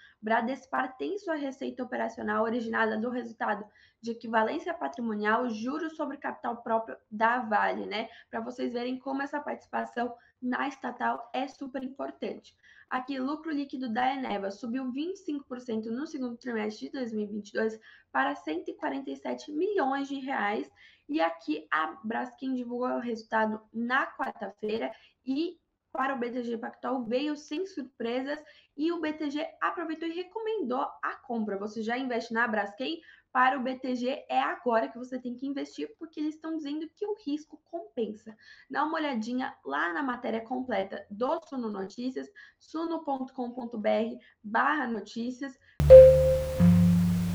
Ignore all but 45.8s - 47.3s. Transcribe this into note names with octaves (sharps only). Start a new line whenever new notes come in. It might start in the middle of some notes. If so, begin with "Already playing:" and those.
Already playing: D2 D3
C5
G2 F3